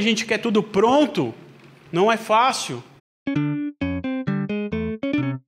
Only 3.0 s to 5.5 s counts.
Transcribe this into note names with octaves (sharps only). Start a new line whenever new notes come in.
C#4
D3 D4
F2 C#4
C4
D3 G3
G#3
E2 A3
C#4
D4
C3 C#4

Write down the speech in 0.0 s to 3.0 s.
gente quer tudo pronto não é fácil.